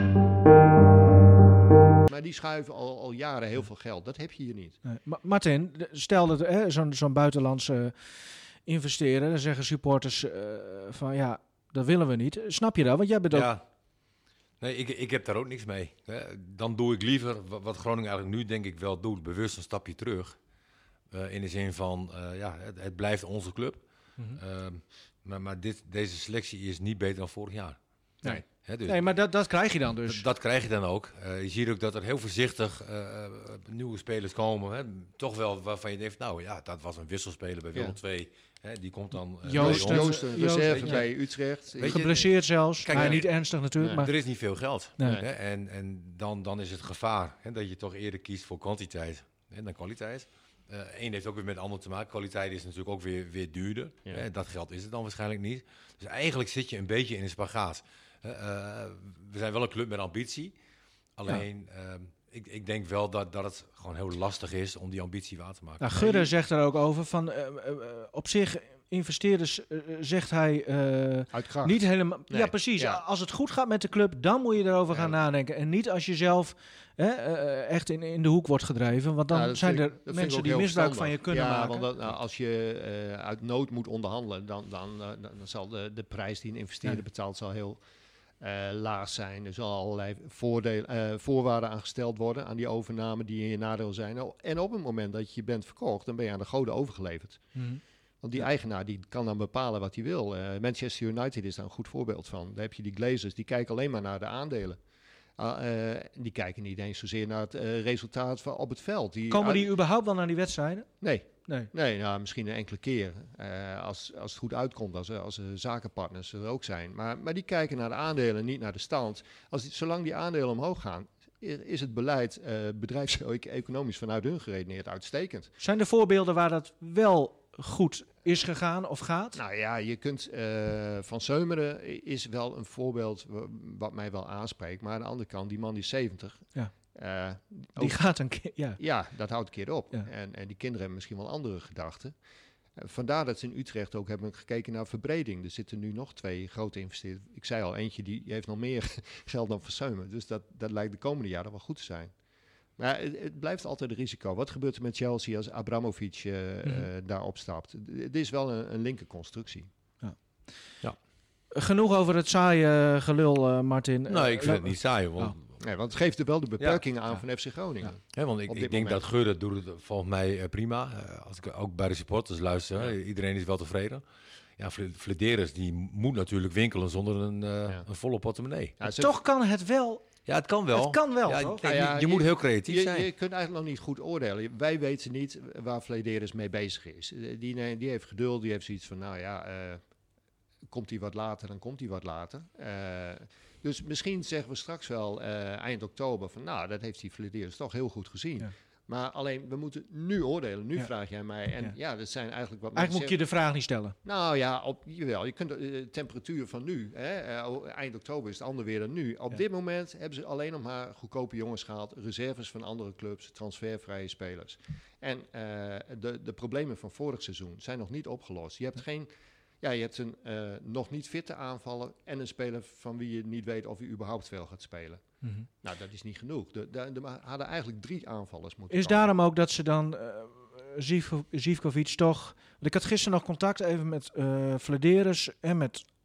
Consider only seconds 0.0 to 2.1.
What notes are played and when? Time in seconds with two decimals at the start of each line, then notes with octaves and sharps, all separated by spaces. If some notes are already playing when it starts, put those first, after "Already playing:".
Already playing: G2
0.15 G3
0.46 D#3
0.77 G2
1.07 G2
1.39 G3
1.70 D#3